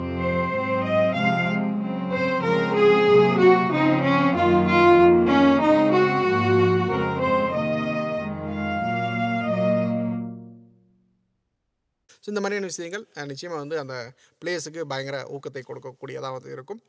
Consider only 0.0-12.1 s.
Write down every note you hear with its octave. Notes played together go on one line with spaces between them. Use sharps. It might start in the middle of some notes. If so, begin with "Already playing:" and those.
Already playing: F2 C3 F3 C4
C5
G#2 F#3 C4
D#5
C3 F3 G#3 C4 F5
C#3 F#3 C4
C5
C#3 F3 G#3 C4 A#4
G#4
C3 F#3 A#3
F#4
C#3 F3 C4 D#4
C#4
F#2 D#3 A#3 F4
F4
F2 D#3 A#3
C#4
C#3 G#3 C4 D#4
F#4
G#2 F3 A#3
F2 C#3 G#3 C4 A#4
C5
C3 D#3 A#3 D#5
F2 D#3 G#3
F5
A#2 F#3 A#3
A#2 F#3 A#3 D#5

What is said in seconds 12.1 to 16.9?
ஸோ இந்த மாதிரியான விஷயங்கள் நிச்சயமாக வந்து அந்த பிளேயர்ஸுக்கு பயங்கர ஊக்கத்தை கொடுக்கக்கூடியதாக வந்து இருக்கும்.